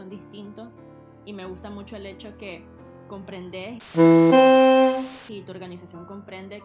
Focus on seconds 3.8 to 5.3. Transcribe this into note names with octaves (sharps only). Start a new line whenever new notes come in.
E3
C4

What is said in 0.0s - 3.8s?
son distintos. Y me gusta mucho el hecho que comprendes